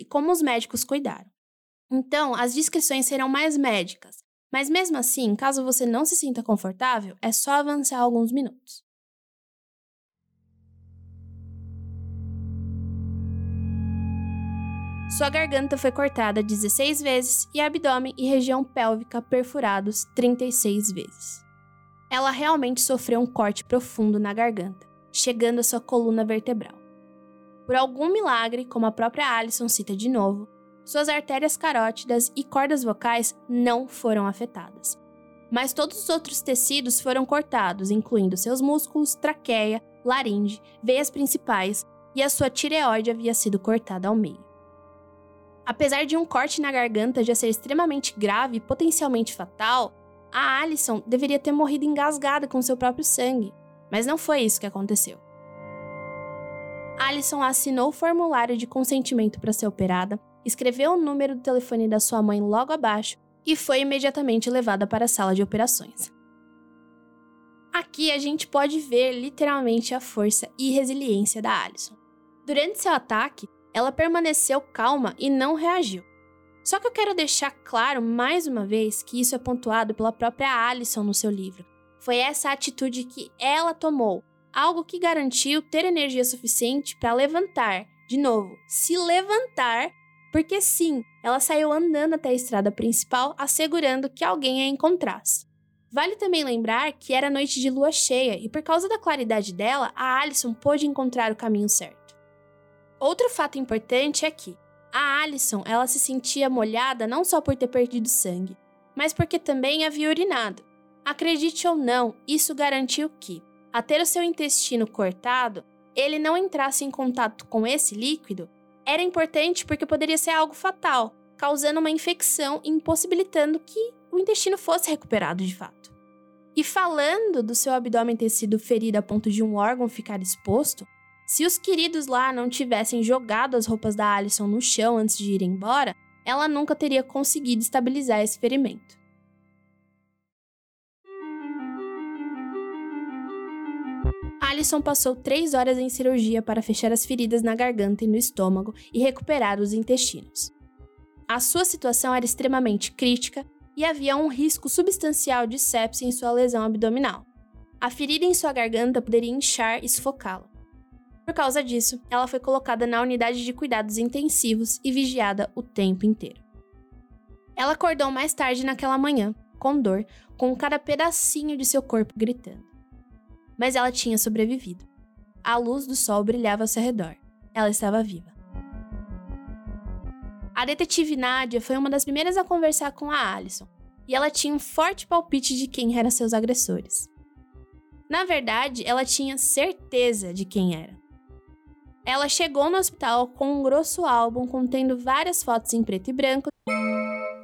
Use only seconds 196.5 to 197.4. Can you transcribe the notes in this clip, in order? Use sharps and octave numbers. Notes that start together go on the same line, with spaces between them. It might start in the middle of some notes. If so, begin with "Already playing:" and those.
A3 C5 D#5 E6 C#7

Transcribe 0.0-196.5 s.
e como os médicos cuidaram. Então, as descrições serão mais médicas, mas mesmo assim, caso você não se sinta confortável, é só avançar alguns minutos. Sua garganta foi cortada 16 vezes e abdômen e região pélvica perfurados 36 vezes. Ela realmente sofreu um corte profundo na garganta, chegando à sua coluna vertebral. Por algum milagre, como a própria Alison cita de novo, suas artérias carótidas e cordas vocais não foram afetadas. Mas todos os outros tecidos foram cortados, incluindo seus músculos, traqueia, laringe, veias principais e a sua tireoide havia sido cortada ao meio. Apesar de um corte na garganta já ser extremamente grave e potencialmente fatal, a Alison deveria ter morrido engasgada com seu próprio sangue, mas não foi isso que aconteceu. Alison assinou o formulário de consentimento para ser operada, escreveu o número do telefone da sua mãe logo abaixo e foi imediatamente levada para a sala de operações. Aqui a gente pode ver literalmente a força e resiliência da Alison. Durante seu ataque, ela permaneceu calma e não reagiu. Só que eu quero deixar claro mais uma vez que isso é pontuado pela própria Alison no seu livro. Foi essa atitude que ela tomou algo que garantiu ter energia suficiente para levantar, de novo, se levantar, porque sim, ela saiu andando até a estrada principal, assegurando que alguém a encontrasse. Vale também lembrar que era noite de lua cheia e por causa da claridade dela, a Alison pôde encontrar o caminho certo. Outro fato importante é que a Alison, ela se sentia molhada não só por ter perdido sangue, mas porque também havia urinado. Acredite ou não, isso garantiu que, a ter o seu intestino cortado, ele não entrasse em contato com esse líquido, era importante porque poderia ser algo fatal, causando uma infecção e impossibilitando que o intestino fosse recuperado de fato. E falando do seu abdômen ter sido ferido a ponto de um órgão ficar exposto, se os queridos lá não tivessem jogado as roupas da Alison no chão antes de ir embora, ela nunca teria conseguido estabilizar esse ferimento. Alison passou três horas em cirurgia para fechar as feridas na garganta e no estômago e recuperar os intestinos. A sua situação era extremamente crítica e havia um risco substancial de sepse em sua lesão abdominal. A ferida em sua garganta poderia inchar e sufocá-la. Por causa disso, ela foi colocada na unidade de cuidados intensivos e vigiada o tempo inteiro. Ela acordou mais tarde naquela manhã, com dor, com cada pedacinho de seu corpo gritando mas ela tinha sobrevivido. A luz do sol brilhava ao seu redor. Ela estava viva. A detetive Nadia foi uma das primeiras a conversar com a Alison, e ela tinha um forte palpite de quem eram seus agressores. Na verdade, ela tinha certeza de quem era. Ela chegou no hospital com um grosso álbum contendo várias fotos em preto e branco